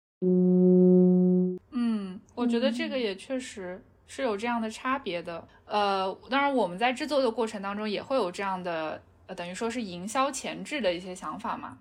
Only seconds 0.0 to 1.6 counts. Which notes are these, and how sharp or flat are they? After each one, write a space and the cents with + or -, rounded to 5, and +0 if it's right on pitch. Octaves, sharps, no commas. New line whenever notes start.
F#3 -30